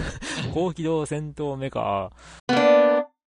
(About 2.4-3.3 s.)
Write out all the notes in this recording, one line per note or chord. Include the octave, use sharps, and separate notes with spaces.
A#3 B3 D4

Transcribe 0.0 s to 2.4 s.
高機動戦闘メカ、